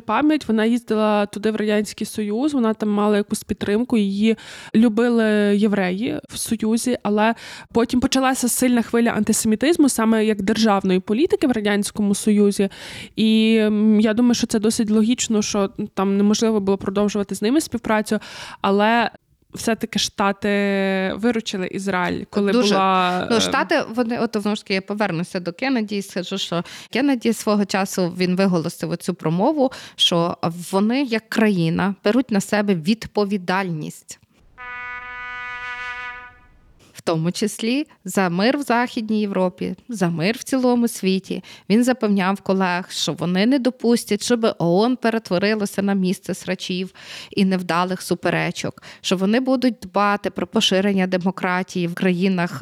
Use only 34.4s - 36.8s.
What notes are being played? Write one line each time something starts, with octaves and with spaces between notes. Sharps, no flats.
B3
B3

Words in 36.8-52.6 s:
В тому числі за мир в Західній Європі, за мир в цілому світі. Він запевняв колег, що вони не допустять, щоб ООН перетворилося на місце срачів і невдалих суперечок, що вони будуть дбати про поширення демократії в країнах